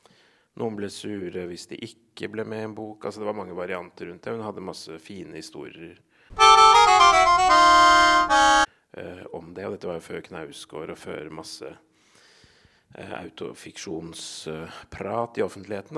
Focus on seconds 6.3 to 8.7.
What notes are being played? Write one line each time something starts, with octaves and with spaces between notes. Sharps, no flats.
G4 A4
G4 A4
G#4 A#4
F#4 G#4
F4 G4
E4 F#4
F4
F#4
D#4 F4
C#4 D#4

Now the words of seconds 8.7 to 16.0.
eh, om det. Og dette var jo før Knausgård og før masse eh, autofiksjonsprat i offentligheten.